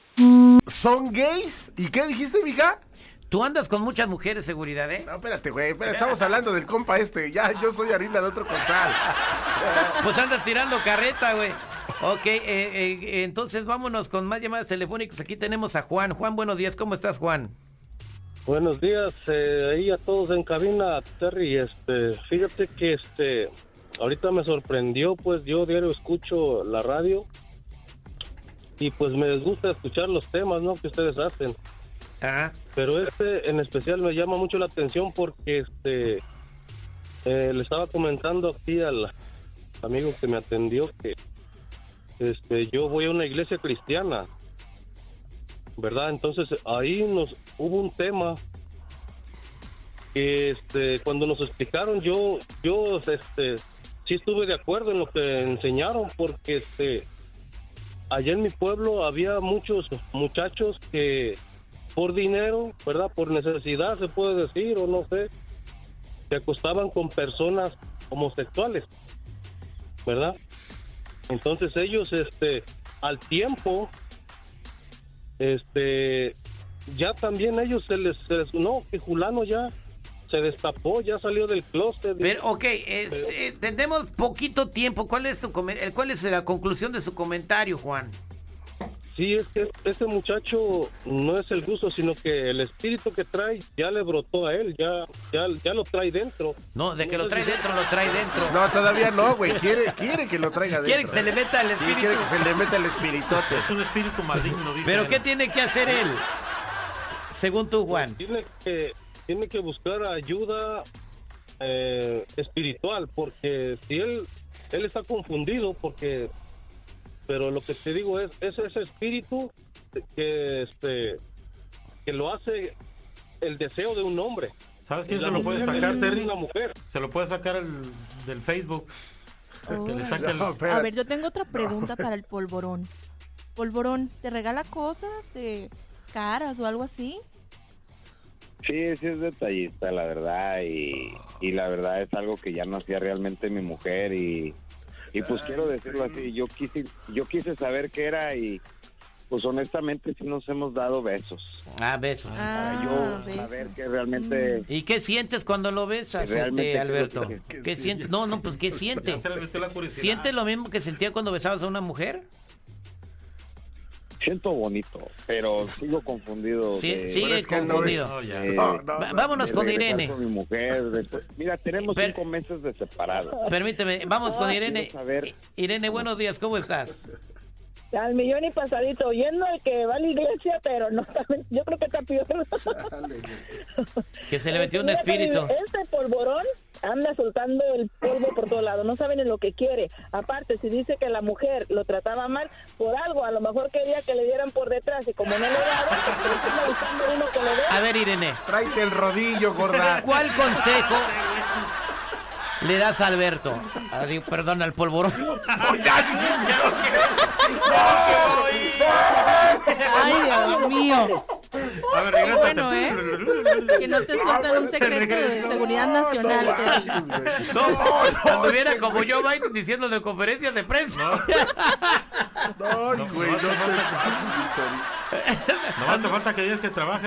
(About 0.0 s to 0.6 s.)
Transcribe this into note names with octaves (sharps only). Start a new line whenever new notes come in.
B3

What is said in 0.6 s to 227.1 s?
son gays. ¿Y qué dijiste, mija? Tú andas con muchas mujeres, seguridad, ¿eh? No, espérate, güey. estamos hablando del compa este. Ya, yo soy harina de otro costal. Pues andas tirando carreta, güey. Ok, eh, eh, entonces vámonos con más llamadas telefónicas. Aquí tenemos a Juan. Juan, buenos días. ¿Cómo estás, Juan? Buenos días, eh, ahí a todos en cabina, Terry. Este, fíjate que este, ahorita me sorprendió, pues yo diario escucho la radio y pues me gusta escuchar los temas, ¿no? Que ustedes hacen. Ajá. Pero este en especial me llama mucho la atención porque este, eh, le estaba comentando aquí al amigo que me atendió que este, yo voy a una iglesia cristiana. ¿verdad? Entonces ahí nos hubo un tema que este cuando nos explicaron yo yo este sí estuve de acuerdo en lo que enseñaron porque este allá en mi pueblo había muchos muchachos que por dinero, ¿verdad? Por necesidad se puede decir o no sé, se acostaban con personas homosexuales, ¿verdad? Entonces ellos este al tiempo este ya también ellos se les, no que Julano ya se destapó ya salió del closet Pero, ok, es, eh, tenemos poquito tiempo. ¿Cuál es, su ¿Cuál es la conclusión de su comentario, Juan? Sí es que ese muchacho no es el gusto sino que el espíritu que trae ya le brotó a él ya ya, ya lo trae dentro No, de que lo trae dentro, lo trae dentro. No, todavía no, güey. Quiere, quiere que lo traiga dentro. Quiere que se le meta el Sí, espíritu. quiere que se le meta el espiritote. Es un espíritu maligno, dice. Pero él. ¿qué tiene que hacer él? Según tú, Juan. tiene que tiene que buscar ayuda eh, espiritual porque si él él está confundido porque pero lo que te digo es es ese espíritu que este que lo hace el deseo de un hombre ¿Sabes quién se lo puede sacar, Terry? una mujer Se lo puede sacar el, del Facebook. Que le saque el... No, A ver, yo tengo otra pregunta para el polvorón. polvorón, ¿te regala cosas de caras o algo así? Sí, sí es detallista, la verdad, y, y la verdad es algo que ya no hacía realmente mi mujer y, y pues quiero decirlo así, yo quise, yo quise saber qué era y pues honestamente sí nos hemos dado besos. Ah, besos. Para Ah, yo besos. saber que realmente... ¿Y qué sientes cuando lo besas, este, Alberto? que- ¿Qué sientes? No, no, pues ¿qué sientes? ¿Sientes lo mismo que sentía cuando besabas a una mujer? Siento bonito, pero sigo confundido. Sí, de- sigue es confundido. No, ya. de- No, no, Va- no. vámonos con Irene. con mi mujer. después- Mira, tenemos Pero- cinco meses de separados. Permíteme, vamos con Irene. quiero saber- Irene, buenos días, ¿cómo estás? Al millón y pasadito, oyendo el que va a la iglesia, pero no, yo creo que está peor. Que se le metió un Mira, espíritu. Este polvorón anda soltando el polvo por todos lados, no sabe ni lo que quiere. Aparte, si dice que la mujer lo trataba mal, por algo, a lo mejor quería que le dieran por detrás y como no le daban, pues le está buscando uno que lo dé. A ver, Irene, Tráete el rodillo, gorda. ¿cuál consejo le das a Alberto? Digo, perdón, al polvorón. Ay, Dios mío. A ver, Qué regrésate. bueno, ¿eh? Que no te sueltan un secreto de seguridad nacional. No, cuando viera como yo Biden diciéndolo en conferencias de prensa. No, No, güey, no, no no, te- No hace falta que digas que trabaja